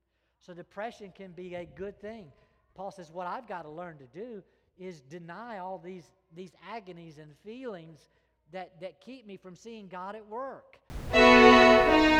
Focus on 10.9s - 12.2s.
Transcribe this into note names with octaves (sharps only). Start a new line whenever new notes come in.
B3 F#4 A4 E5
E5
D#4